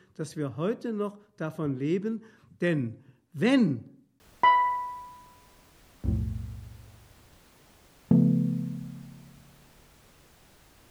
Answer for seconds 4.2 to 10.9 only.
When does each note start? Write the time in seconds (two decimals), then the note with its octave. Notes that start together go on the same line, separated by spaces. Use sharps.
4.43 B5
6.04 B1 F2 A2
8.11 C#3 F3 A3 B3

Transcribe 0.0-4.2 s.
dass wir heute noch davon leben. Denn wenn